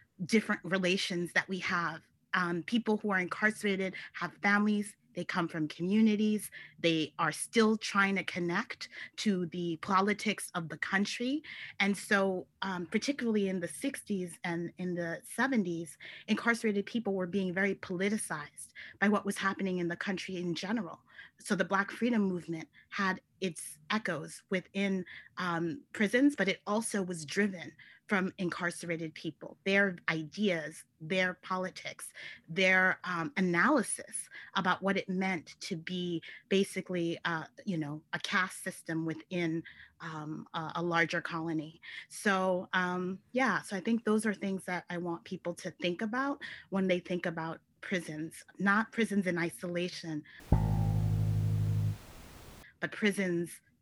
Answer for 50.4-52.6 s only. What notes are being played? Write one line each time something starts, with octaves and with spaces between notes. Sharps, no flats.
G#1 A#2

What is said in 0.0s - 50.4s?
different relations that we have. Um, people who are incarcerated have families, they come from communities. They are still trying to connect to the politics of the country. And so, um, particularly in the 60s and in the 70s, incarcerated people were being very politicized by what was happening in the country in general. So, the Black freedom movement had its echoes within um, prisons, but it also was driven from incarcerated people, their ideas, their politics, their um, analysis about what it meant to be basically, uh, you know, a caste system within um, a, a, larger colony. So, um, yeah, so I think those are things that I want people to think about when they think about prisons, not prisons in isolation,